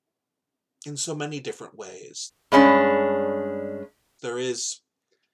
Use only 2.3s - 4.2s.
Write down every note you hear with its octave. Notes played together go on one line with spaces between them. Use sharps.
G2 G#3 C#4 D4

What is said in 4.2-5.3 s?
There is,